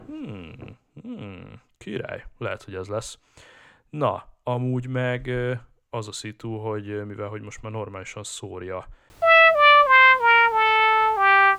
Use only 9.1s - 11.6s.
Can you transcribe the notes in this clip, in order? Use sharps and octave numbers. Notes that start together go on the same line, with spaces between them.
E5
D5
C5
A#4
A4
G4